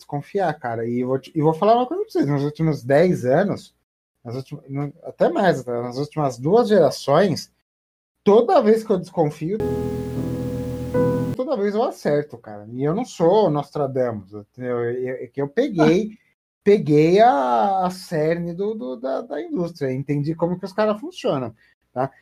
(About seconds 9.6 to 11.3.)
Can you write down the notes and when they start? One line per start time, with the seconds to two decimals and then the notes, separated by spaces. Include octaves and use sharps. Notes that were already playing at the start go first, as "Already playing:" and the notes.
Already playing: E1 E2 C3 E3 G#3 G#4
10.15 E1 E2 C3 E3
10.94 E1 E2 C3 E3 B3 B4